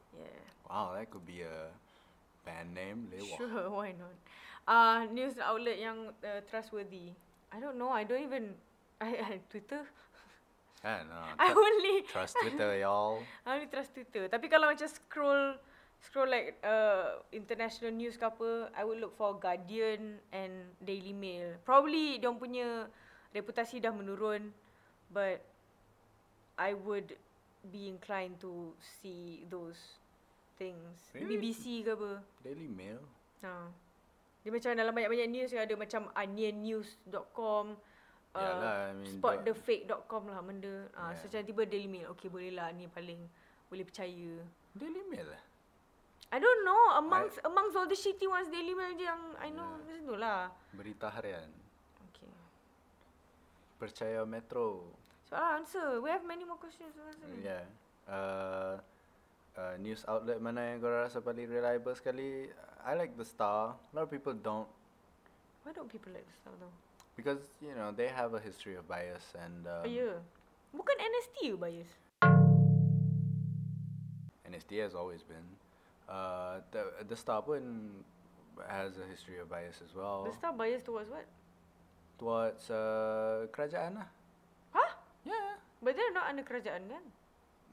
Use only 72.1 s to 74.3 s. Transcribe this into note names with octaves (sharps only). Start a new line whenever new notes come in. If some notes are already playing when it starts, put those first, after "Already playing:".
A2 D3 F3